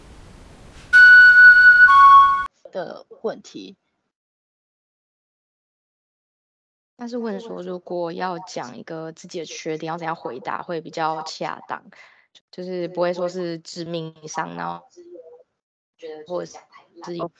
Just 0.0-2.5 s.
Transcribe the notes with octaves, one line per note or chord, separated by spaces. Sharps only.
F#6
C#6